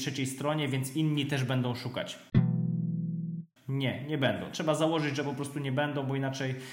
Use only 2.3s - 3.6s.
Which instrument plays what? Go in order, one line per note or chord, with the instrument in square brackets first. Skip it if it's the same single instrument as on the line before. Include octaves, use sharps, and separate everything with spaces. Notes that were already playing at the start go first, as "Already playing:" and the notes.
[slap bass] B2 E3 F#3 A3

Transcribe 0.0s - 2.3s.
trzeciej stronie, więc inni też będą szukać.